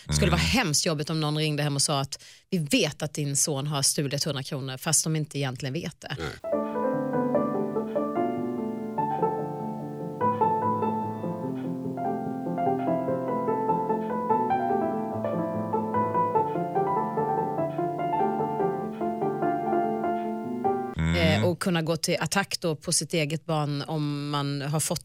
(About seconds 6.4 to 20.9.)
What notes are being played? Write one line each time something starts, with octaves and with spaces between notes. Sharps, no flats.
E5
A3 D4 D5
A3 B4
C4 C5
D3
D3 B3 B4
A3 D4 D5
A3 G4
A3 A4
A3 D4 D5
B2 F4 F5
B2
A3
A3
D3 A5
G5
F3 A4 A5
D3
A3
D3
F3
A2 B4 B5
F3 A4 A5
A2 B4 B5
A3 A4 A5
A2
F3
C3
F3
C3
F5
A3 G4 G5
C3
F3
F5
C3 G4 G5
F5
F3 E4 E5
C3 C4 C5
A3 B4 B5
C3 A4 A5
F3 A4 A5
A3 A4 A5
A3 B4 B5
B2 A4 A5
B2 G5
F5
A3 G4 G5
E4 E5
A3
A2 E5
D5
F3
E4 E5
A2
A3 A4 A5
A2 B4 B5
F3 B4 B5
D3 A4 A5
F3 F4 F5
D3 G4 G5
B5
A3 A4 A5
D3 A4 A5
G5
F3 A4 A5
D3 E4 E5
F3 F4 F5
D3 F4 F5
A5
A3 G4 G5
D3 A4 A5
F3 G4 G5
A3
A3 F4 F5
D3 G4 G5
D3 F4 F5
A3 G5
F4 F5
A3
A3 F4 F5
A3
B2
B2 G4 G5